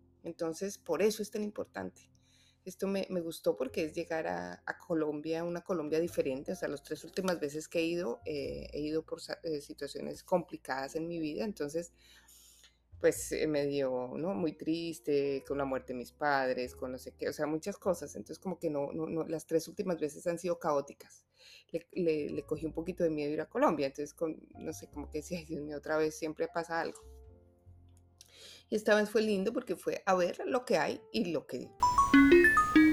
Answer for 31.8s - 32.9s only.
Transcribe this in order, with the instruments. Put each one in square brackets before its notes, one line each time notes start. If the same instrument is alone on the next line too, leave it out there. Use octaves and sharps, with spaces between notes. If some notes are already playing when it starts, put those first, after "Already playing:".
[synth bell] B5
C#6
C#4
F4
A6
D#6
D#4